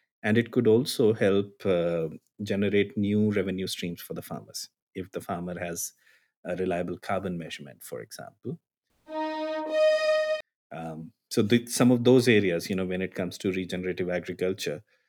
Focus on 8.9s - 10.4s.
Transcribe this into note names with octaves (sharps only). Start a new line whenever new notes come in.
D#4
D#5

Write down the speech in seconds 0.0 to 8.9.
and it could also help uh, generate new revenue streams for the farmers if the farmer has a reliable carbon measurement for example.